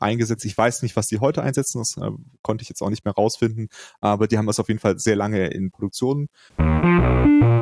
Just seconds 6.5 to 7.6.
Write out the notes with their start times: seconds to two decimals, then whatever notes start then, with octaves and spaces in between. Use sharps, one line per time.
6.59 D#2
6.83 F3
6.99 B1
7.25 D4
7.41 A#2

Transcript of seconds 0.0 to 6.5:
eingesetzt. Ich weiß nicht, was die heute einsetzen, das äh, konnte ich jetzt auch nicht mehr rausfinden, aber die haben das auf jeden Fall sehr lange in Produktion